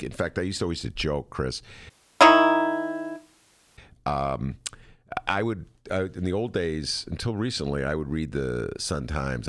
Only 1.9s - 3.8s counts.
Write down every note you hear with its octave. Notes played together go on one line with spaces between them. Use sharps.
D#3 D#4 E4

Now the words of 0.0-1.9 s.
In fact, I used to always to joke, Chris.